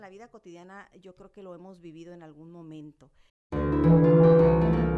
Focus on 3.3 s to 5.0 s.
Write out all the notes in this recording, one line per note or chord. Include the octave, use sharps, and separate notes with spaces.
D2
E4
E3
F4
G4
C2
A3
A#3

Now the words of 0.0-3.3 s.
la vida cotidiana yo creo que lo hemos vivido en algún momento.